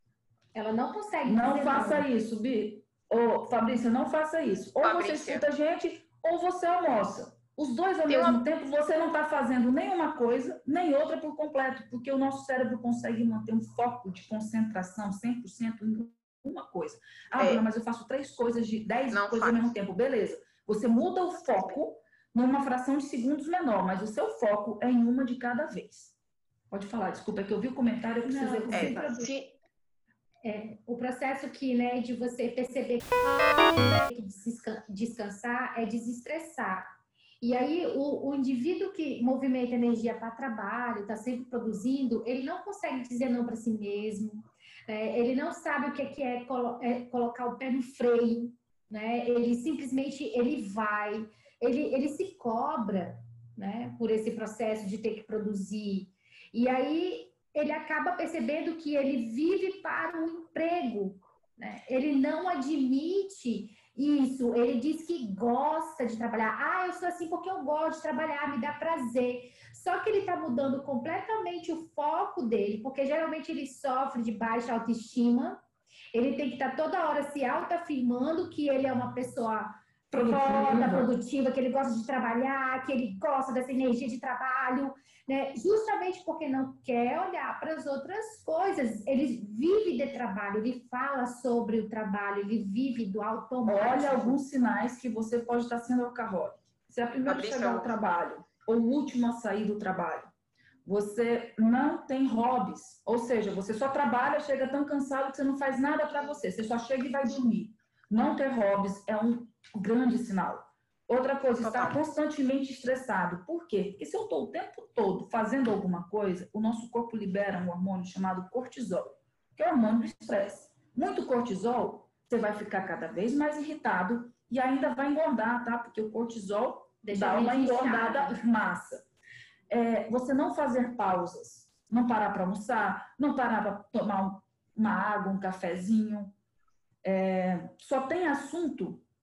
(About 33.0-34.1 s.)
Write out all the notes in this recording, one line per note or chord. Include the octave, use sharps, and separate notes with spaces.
B4
C#4
D4 C5 D#5 E5
E4 F#4 G#4 A#5 D7
G#2 B3 C#4 C#6
D#5 F5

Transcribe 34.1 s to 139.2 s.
que descansar é desestressar e aí, o, o indivíduo que movimenta energia para trabalho, está sempre produzindo, ele não consegue dizer não para si mesmo, é, ele não sabe o que é, que é, colo é, colocar o pé no freio, né? ele simplesmente ele vai, ele, ele se cobra né? Por esse processo de ter que produzir. E aí ele acaba percebendo que ele vive para um emprego, né? Ele não admite isso, ele diz que gosta de trabalhar. Ah, eu sou assim porque eu gosto de trabalhar, me dá prazer. Só que ele está mudando completamente o foco dele, porque geralmente ele sofre de baixa autoestima. Ele tem que estar tá toda hora se autoafirmando que ele é uma pessoa produtiva. produtiva, que ele gosta de trabalhar, que ele gosta dessa energia de trabalho, né? Justamente porque não quer olhar para as outras coisas. Ele vive de trabalho, ele fala sobre o trabalho, ele vive do automático. Olha alguns sinais que você pode estar sendo alcoólico. Você é a primeira a chegar ao trabalho, ou o último a sair do trabalho. Você não tem hobbies, ou seja, você só trabalha, chega tão cansado que você não faz nada para você, você só chega e vai dormir. Não ter hobbies é um grande sinal. Outra coisa, estar constantemente estressado. Por quê? Porque se eu estou o tempo todo fazendo alguma coisa, o nosso corpo libera um hormônio chamado cortisol, que é o hormônio do estresse. Muito cortisol, você vai ficar cada vez mais irritado e ainda vai engordar, tá? Porque o cortisol Deixa dá uma engordada massa. É, você não fazer pausas, não parar para almoçar, não parar para tomar uma água, um cafezinho. É, só tem assunto